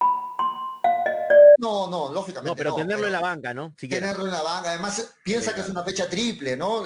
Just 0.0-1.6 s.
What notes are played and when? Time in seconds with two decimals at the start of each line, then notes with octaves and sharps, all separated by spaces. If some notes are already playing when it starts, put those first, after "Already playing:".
0.01 B5
0.39 C6
0.84 F5
1.06 D#5
1.30 D5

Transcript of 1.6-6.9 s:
No, no, lógicamente. No, pero tenerlo en la banca, ¿no? Si tenerlo en la banca. Además, piensa que es una fecha triple, ¿no?